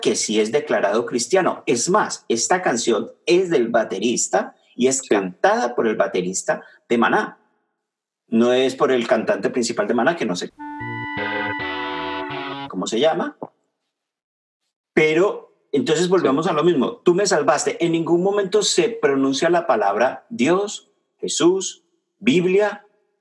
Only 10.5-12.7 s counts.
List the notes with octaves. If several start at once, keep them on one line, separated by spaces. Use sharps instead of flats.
D4
A#2 B5
G#2 G#4 B4 C5
B3 D4 E4 F#4 E5
C#3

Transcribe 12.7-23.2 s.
cómo se llama, pero entonces volvemos a lo mismo. Tú me salvaste. En ningún momento se pronuncia la palabra Dios, Jesús, Biblia,